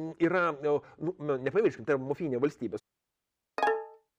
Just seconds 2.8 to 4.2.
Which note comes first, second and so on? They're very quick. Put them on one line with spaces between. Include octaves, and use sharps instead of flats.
D#5 G#5 A4